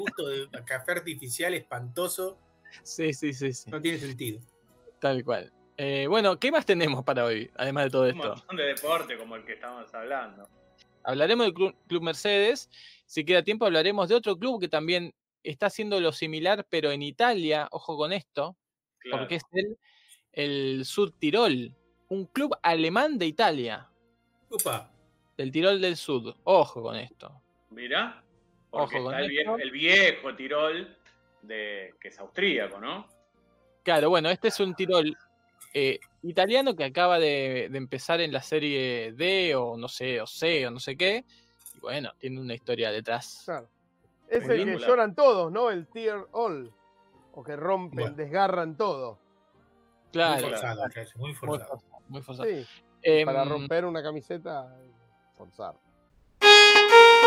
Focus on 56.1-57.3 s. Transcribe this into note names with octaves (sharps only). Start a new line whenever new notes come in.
G#4
A#4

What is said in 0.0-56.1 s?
gusto de café artificial espantoso, Sí, sí, sí, sí. no tiene sentido. Tal cual. Eh, bueno, ¿qué más tenemos para hoy? Además de todo Un esto. montón de deporte como el que estamos hablando. Hablaremos del Club, Club Mercedes. Si queda tiempo, hablaremos de otro club que también está haciendo lo similar, pero en Italia. Ojo con esto, Claro. porque es el, el Sud Tirol, un club alemán de Italia, Upa, del Tirol del Sud. Ojo con esto. Porque Ojo con está el, esto. vie- el viejo Tirol, de, que es austríaco, ¿no? Claro, bueno, este es un Tirol eh, italiano que acaba de, de empezar en la serie D o no sé, o C o no sé qué. Y bueno, tiene una historia detrás. Claro. Es Muy el que lloran todos, ¿no? El tear all. O que rompen, Bueno. desgarran todo. muy Claro, forzado, Jess, muy muy forzado. forzado, muy forzado. Sí, Em, para romper una camiseta, forzar.